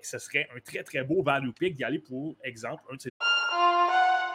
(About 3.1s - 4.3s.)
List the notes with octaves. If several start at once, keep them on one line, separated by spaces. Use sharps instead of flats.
F6
F4
F#5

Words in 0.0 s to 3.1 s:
Ce serait un très, très beau value pick d'y aller pour, exemple, un de ces